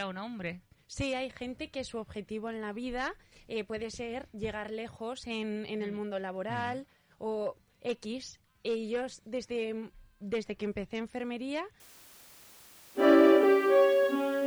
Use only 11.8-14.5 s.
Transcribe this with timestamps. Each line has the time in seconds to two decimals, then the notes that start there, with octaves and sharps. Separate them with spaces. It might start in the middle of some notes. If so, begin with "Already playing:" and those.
12.99 C#4 E4 G4 D5
13.40 G4
13.71 C#5
14.12 C#4